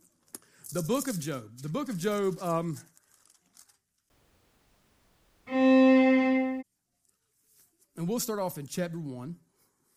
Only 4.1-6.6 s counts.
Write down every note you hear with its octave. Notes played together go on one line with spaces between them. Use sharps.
C4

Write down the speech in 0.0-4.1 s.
The book of Job. The book of Job, um,